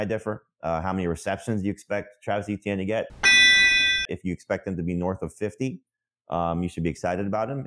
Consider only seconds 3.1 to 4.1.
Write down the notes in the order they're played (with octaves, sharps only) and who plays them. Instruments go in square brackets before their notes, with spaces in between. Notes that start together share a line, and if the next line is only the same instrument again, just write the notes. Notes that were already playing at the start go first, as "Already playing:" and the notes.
[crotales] G6 D#7 [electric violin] B6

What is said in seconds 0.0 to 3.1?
I differ. Uh, how many receptions you expect Travis Etienne to get?